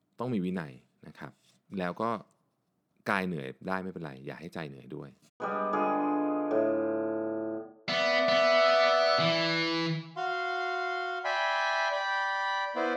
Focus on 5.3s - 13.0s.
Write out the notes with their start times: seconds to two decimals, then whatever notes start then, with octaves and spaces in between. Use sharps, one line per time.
5.40 G3 G#3 B3
5.73 D3 G#3 F4 G#4
6.51 A2
7.89 B3 D5 E5
8.29 B3
9.20 E3
10.17 F#4 F5 C6
11.24 D5 E5 G5 G#5 B5 C6
11.92 D5 G5 B5
12.75 B3 E4 C5 D5